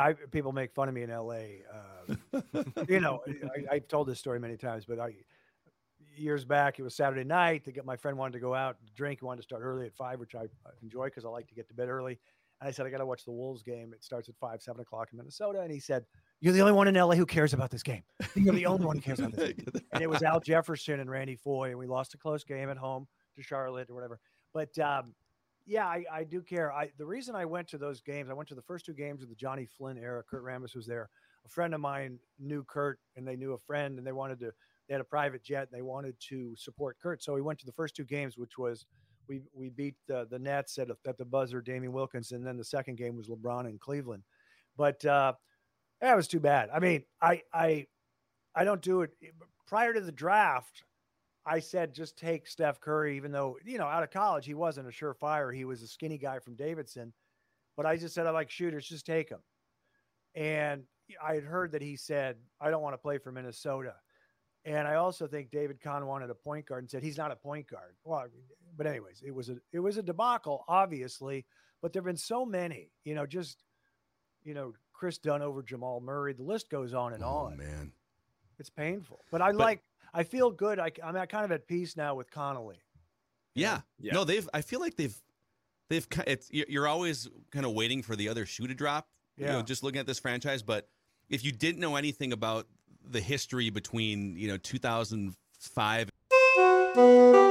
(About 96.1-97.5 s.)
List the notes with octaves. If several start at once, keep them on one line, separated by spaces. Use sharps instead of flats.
C5
F#4
B3
G4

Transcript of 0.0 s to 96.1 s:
I, people make fun of me in L.A. Uh, you know, I, I've told this story many times, but I, years back. It was Saturday night. My friend wanted to go out to drink. He wanted to start early at five, which I enjoy because I like to get to bed early. And I said, I got to watch the Wolves game. It starts at five, seven o'clock in Minnesota. And he said, You're the only one in LA who cares about this game. You're the only one who cares about this game. And it was Al Jefferson and Randy Foye. And we lost a close game at home to Charlotte or whatever. But um, yeah, I, I, do care. I the reason I went to those games, I went to the first two games of the Jonny Flynn era. Kurt Rambis was there. A friend of mine knew Kurt, and they knew a friend, and they wanted to. They had a private jet, and they wanted to support Kurt. So we went to the first two games, which was we we beat the the Nets at, at the buzzer, Damien Wilkins, and then the second game was LeBron in Cleveland. But uh, that was too bad. I mean, I I I don't do it prior to the draft. I said just take Steph Curry, even though you know out of college he wasn't a surefire. He was a skinny guy from Davidson, but I just said I like shooters, just take him. And I had heard that he said I don't want to play for Minnesota, and I also think David Kahn wanted a point guard and said he's not a point guard. Well, but anyways, it was a it was a debacle, obviously. But there've been so many, you know, just you know Kris Dunn over Jamal Murray. The list goes on and oh, on. Man, it's painful, but I but, like I feel good. I, am kind of at peace now with Connolly. Yeah. yeah. No, they've. I feel like they've. They've. It's. You're always kind of waiting for the other shoe to drop. Yeah. You know, just looking at this franchise, but if you didn't know anything about the history between you know 2005